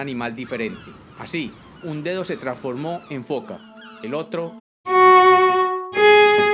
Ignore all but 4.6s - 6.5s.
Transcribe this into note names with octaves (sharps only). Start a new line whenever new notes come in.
F#4
G#4